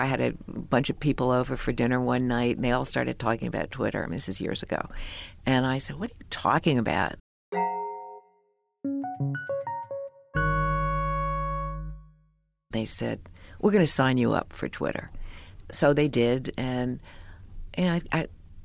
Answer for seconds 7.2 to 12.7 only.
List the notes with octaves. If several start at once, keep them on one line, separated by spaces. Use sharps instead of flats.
G#4 C5 F5 F#5 A#5
C#4
F#5
C#3
F#6
C#5
A#5
C#5
G1 D#3 C#5 F#6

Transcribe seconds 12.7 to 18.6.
They said, We're going to sign you up for Twitter. So they did. And, and I, I,